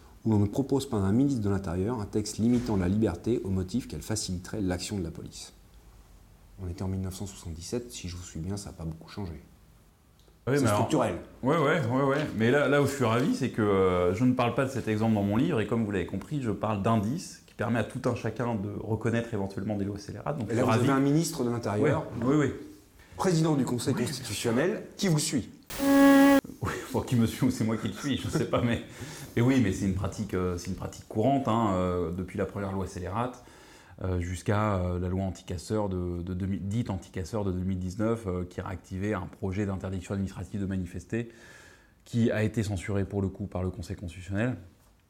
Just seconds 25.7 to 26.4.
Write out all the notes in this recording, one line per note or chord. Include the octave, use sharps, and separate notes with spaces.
C#4